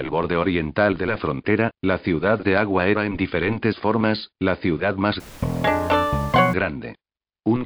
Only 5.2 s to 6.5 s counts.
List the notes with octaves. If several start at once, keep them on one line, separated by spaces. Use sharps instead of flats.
E1
F2 G#3 D4
D4 A4 D5
C#2
B2 F3 F#3 C#5 F#5 C6